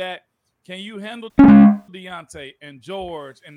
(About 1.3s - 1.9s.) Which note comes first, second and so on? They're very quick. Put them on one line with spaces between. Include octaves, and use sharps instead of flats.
C#4 A3 G#3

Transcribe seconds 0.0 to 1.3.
that, can you handle